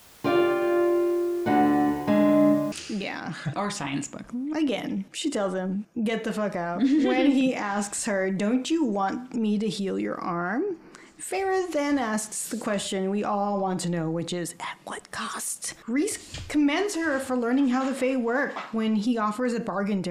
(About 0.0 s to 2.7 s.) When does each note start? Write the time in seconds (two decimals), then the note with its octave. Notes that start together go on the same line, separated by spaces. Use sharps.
0.24 F4 G4 D5 E5 F5
1.46 D2 D3 F#4 F#5
2.07 D3 G#3 D4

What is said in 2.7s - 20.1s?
Yeah. or science book. Again, she tells him, get the fuck out. when he asks her, Don't you want me to heal your arm? Feyre then asks the question we all want to know, which is, At what cost? Rhys commends her for learning how the Fae work when he offers a bargain to